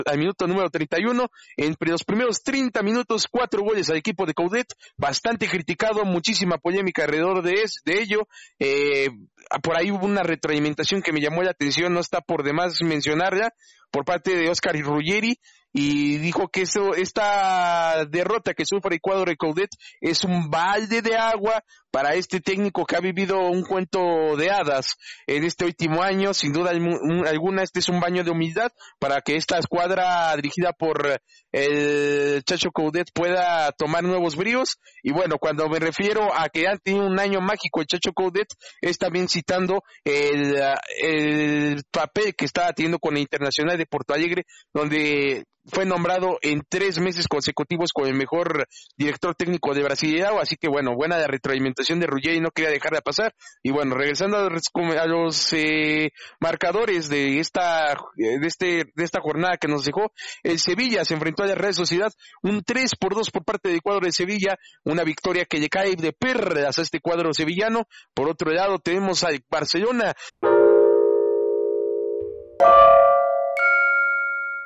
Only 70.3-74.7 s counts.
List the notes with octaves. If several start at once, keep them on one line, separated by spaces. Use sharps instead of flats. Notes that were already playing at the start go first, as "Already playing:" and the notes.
F4 G#4 A#4 C5 D5
C#5 E5 F5 D6
F6 C#7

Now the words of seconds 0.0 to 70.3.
minuto número 31. Entre los primeros 30 minutos, cuatro goles al equipo de Coudet, bastante criticado, muchísima polémica alrededor de, de ello. Eh, por ahí hubo una retroalimentación que me llamó la atención, no está por demás mencionarla, por parte de Oscar Ruggeri, y dijo que eso, esta derrota que sufre el cuadro de Coudet es un balde de agua para este técnico que ha vivido un cuento de hadas en este último año. Sin duda alguna, este es un baño de humildad para que esta escuadra dirigida por el Chacho Coudet pueda tomar nuevos bríos. Y bueno, cuando me refiero a que ha tenido un año mágico el Chacho Coudet, es también citando el, el papel que está teniendo con el Internacional de Porto Alegre, donde fue nombrado en tres meses consecutivos con el mejor director técnico de Brasileirao, así que bueno, buena la retroalimentación de Ruggeri, no quería dejar de pasar. Y bueno, regresando a los, eh, marcadores de esta, de este, de esta jornada que nos dejó, el Sevilla se enfrentó a la Real Sociedad, un 3 por 2 por parte del cuadro de Sevilla, una victoria que le cae de perras a este cuadro sevillano. Por otro lado, tenemos al Barcelona,